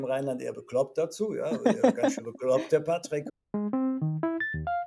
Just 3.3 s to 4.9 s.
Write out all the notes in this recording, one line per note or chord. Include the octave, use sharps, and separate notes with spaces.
G#3
C4
D#3
E4
A6
D#2
F5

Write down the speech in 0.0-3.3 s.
Rheinland eher bekloppt dazu. Ja? Ganz schön bekloppt, der Patrick.